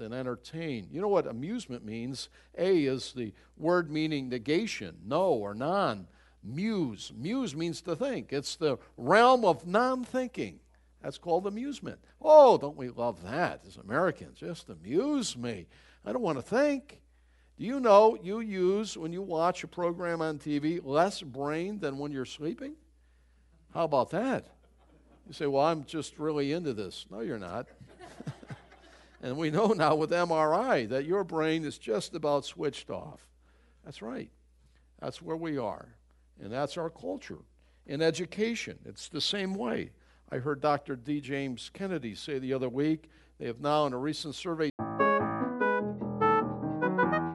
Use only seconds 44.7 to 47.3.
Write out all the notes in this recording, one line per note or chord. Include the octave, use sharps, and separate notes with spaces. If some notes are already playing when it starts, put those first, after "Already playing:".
A1
G#3 C#5
A1
B3
G#3 B4
E1
E1
D#2 A4
E1
D#3
F#3 B4
B4
E2
D#5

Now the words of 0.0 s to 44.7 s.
and entertained. You know what amusement means? A is the word meaning negation, no or non. muse. Muse means to think, it's the realm of non thinking. That's called amusement. Oh, don't we love that as Americans? Just amuse me. I don't want to think. Do you know you use, when you watch a program on TV, less brain than when you're sleeping? How about that? You say, well, I'm just really into this. No, you're not. and we know now with MRI that your brain is just about switched off. That's right. That's where we are. And that's our culture. In education, it's the same way. I heard Dr. D. James Kennedy say the other week they have now, in a recent survey,